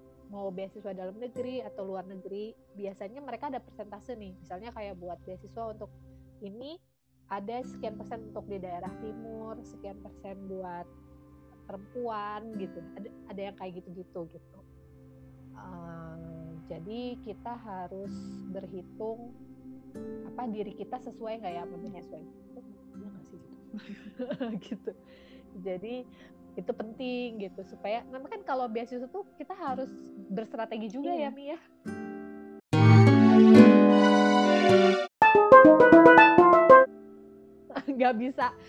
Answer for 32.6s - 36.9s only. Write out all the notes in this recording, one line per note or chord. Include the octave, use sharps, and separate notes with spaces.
A2 D#3 G4 C#7
A3 C#4 F#4
G#3 B3 D4
F#5 B5 F#6
F#4 D5 F5
G3
A5
G#4
C5
D#4
B4
E4
B4
A5
F4
E5
C5